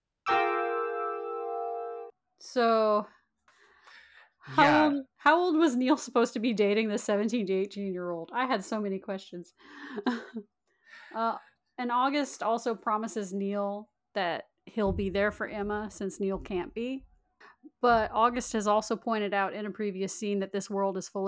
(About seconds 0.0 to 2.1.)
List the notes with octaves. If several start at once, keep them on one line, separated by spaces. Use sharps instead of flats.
F4 G#4 A#4 G5 D6 E6